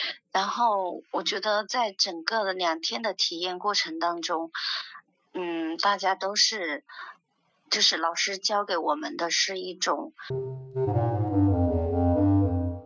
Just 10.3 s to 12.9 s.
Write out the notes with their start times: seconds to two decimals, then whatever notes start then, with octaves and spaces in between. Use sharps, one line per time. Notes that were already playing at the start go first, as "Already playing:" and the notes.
Already playing: C3
10.74 C3
10.87 G#2
10.93 A#2
11.11 G#2
11.30 G2
11.49 F2
11.68 E2
11.87 F2
12.15 G2
12.43 F2